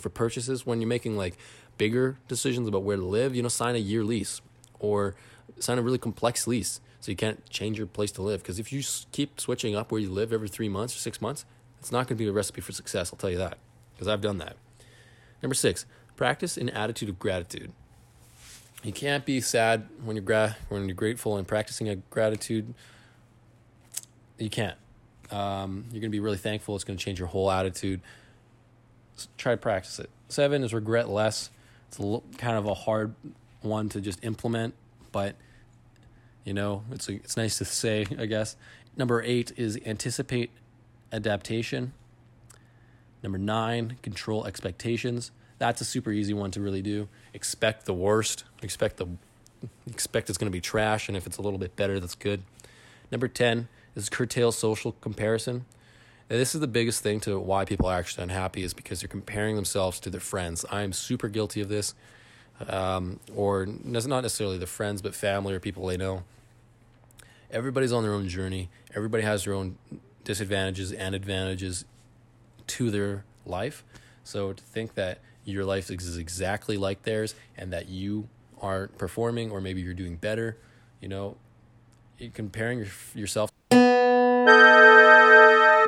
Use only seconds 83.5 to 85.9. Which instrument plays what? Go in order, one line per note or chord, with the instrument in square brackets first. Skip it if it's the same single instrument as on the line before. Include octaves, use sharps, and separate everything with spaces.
[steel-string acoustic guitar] B3
[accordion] A4 D#5 [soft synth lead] G6